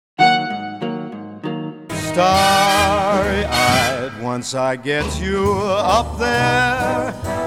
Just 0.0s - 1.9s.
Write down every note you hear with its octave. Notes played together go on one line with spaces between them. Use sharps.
D#3 F#3 A#3 F#5
G#2
D#3 F#3 A#3
G#2
D#3 F#3 A#3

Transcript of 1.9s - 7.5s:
starry eyed. Once I get you up there,